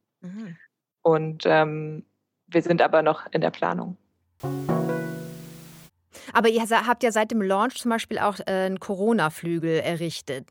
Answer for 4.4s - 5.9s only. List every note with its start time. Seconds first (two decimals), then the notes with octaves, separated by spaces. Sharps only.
4.43 C#3 F#4
4.69 E3 A#3 E4 F#4 C#5
4.89 B4